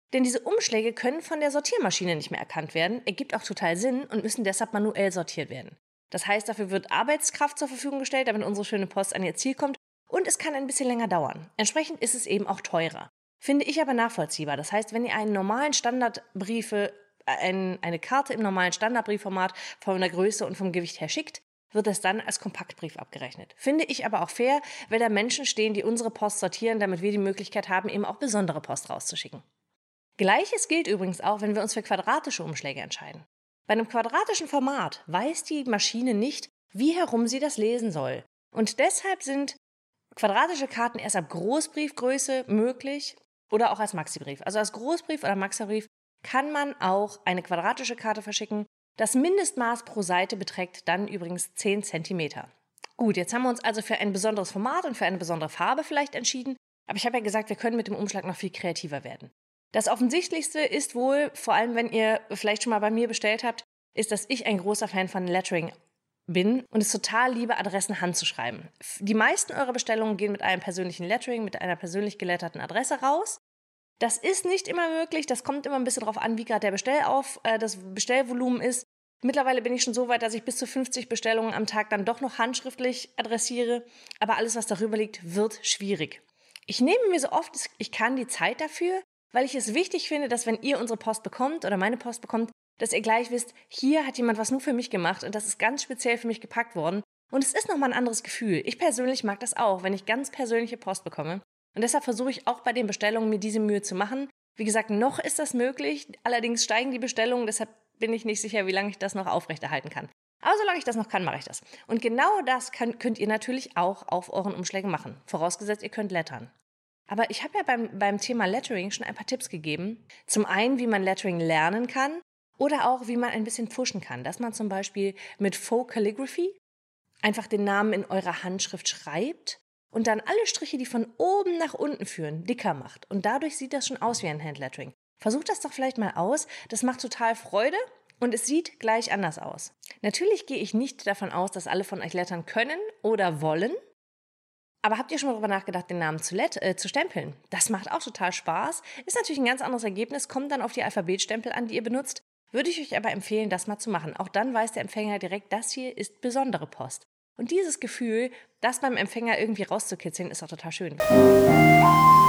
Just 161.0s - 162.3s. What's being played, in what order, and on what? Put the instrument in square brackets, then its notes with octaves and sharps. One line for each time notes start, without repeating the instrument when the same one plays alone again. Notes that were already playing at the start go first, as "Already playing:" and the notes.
Already playing: [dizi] D#5
[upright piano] G2 D3 G3 C4
[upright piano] D#2 D#3 A#3 F4 [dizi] F5
[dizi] C6